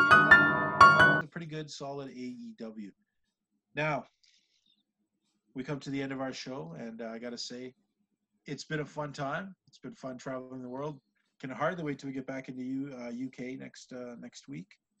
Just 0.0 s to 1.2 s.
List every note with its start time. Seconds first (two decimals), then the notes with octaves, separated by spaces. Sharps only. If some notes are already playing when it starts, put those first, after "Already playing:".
Already playing: C#6 F6
0.11 D#6 F#6
0.31 F6 A6
0.81 C#6 F6
1.00 F#6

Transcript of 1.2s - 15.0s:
A pretty good, solid AEW. Now we come to the end of our show, and uh, I got to say, it's been a fun time. It's been fun traveling the world. Can hardly wait till we get back into U, uh, UK next uh, next week.